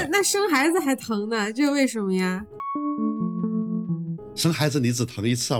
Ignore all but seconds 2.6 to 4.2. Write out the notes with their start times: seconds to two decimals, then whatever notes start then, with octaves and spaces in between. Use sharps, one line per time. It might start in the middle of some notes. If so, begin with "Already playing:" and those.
Already playing: C#6
2.75 D4
2.98 A3
3.20 F3
3.44 A3
3.66 F3
3.89 E3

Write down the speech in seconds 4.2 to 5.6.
生孩子你只疼一次啊！